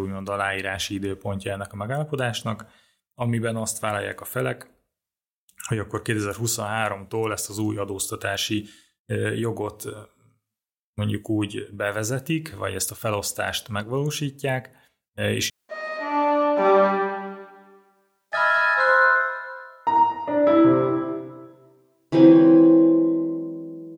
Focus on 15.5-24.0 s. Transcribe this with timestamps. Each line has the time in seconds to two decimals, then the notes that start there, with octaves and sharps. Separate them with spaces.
15.71 D#5
16.02 D4
16.58 G3
18.33 D#5 E5 G#5 B5 F6 A6
18.50 F6
18.77 C5 E6 F#6
19.87 A#5
20.28 D4
20.47 E4
20.64 C3
20.82 E4
22.12 E3 F#3 G#3 C4